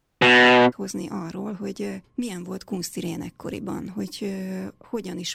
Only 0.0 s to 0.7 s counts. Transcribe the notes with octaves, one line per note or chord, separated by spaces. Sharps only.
B2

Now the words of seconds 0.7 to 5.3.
hozni arról, hogy milyen volt Kunstirén ekkoriban, hogy hogyan is